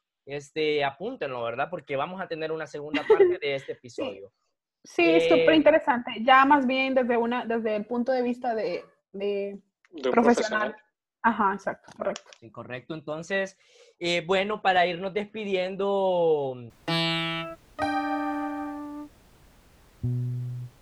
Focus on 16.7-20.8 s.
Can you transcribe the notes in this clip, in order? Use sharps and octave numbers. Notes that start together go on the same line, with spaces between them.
E3
D4 D#5 G5
B2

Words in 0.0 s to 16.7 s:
Este, apúntenlo, ¿verdad? Porque vamos a tener una segunda parte de este episodio. Sí, súper interesante. Ya más bien desde, una, desde el punto de vista de, profesional. Ajá, exacto, correcto. Sí, correcto. Entonces, eh, bueno, para irnos despidiendo,